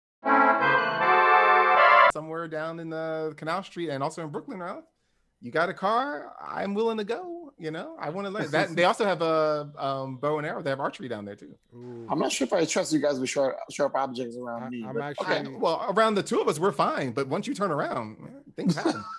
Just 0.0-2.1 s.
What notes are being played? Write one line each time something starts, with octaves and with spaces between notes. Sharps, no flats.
A3 C4 C#4 E4
C#3 A#3 B4 C5 G6
E3 A3 F#6
G#3 F#4 A4 C5 A5 D6
C#5 D5 E5 F5 B5 C6